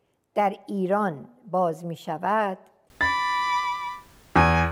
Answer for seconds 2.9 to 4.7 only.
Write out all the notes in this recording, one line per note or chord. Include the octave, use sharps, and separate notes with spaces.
B5 D6 A6
E2 G#5